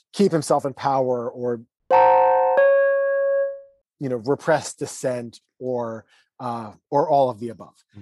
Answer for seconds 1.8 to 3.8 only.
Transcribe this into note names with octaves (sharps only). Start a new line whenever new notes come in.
C5 F#5 A5 A#5
C#5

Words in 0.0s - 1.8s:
keep himself in power or